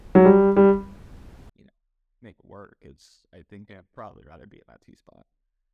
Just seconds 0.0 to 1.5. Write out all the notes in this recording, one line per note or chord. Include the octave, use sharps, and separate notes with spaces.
F#3
G3
G3